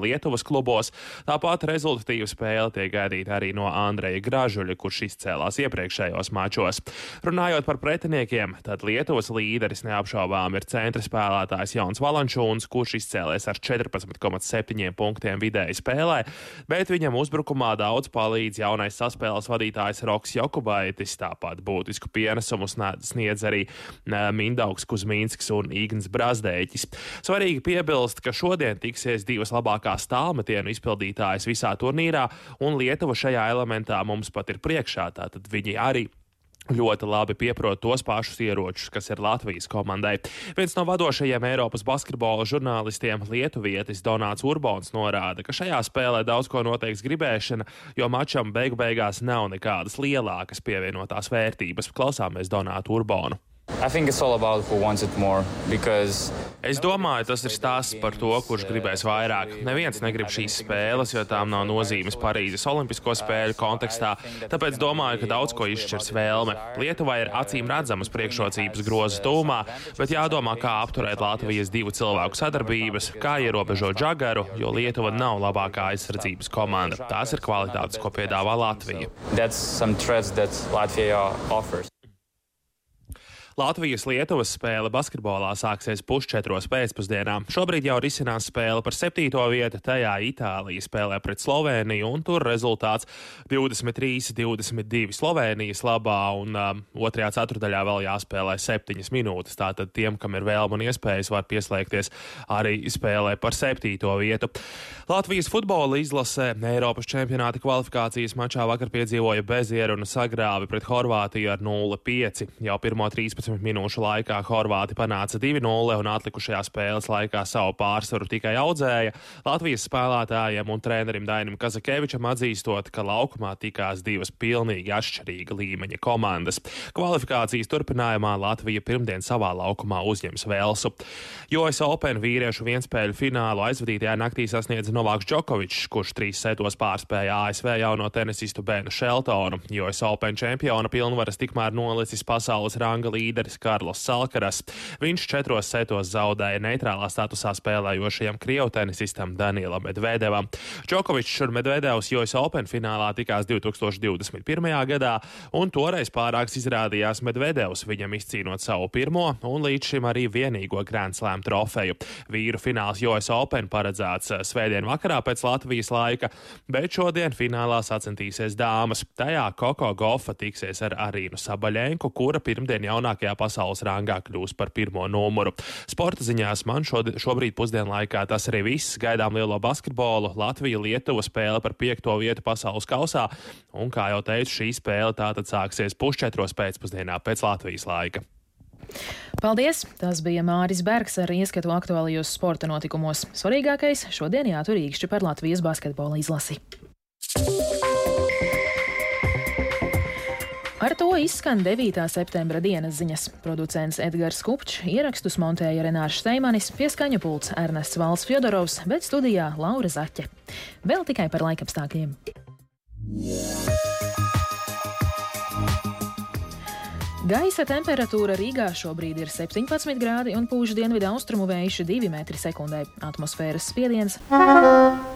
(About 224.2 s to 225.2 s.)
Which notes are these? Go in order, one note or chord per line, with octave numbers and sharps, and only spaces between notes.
C#4
F#4
C#4
F4
C4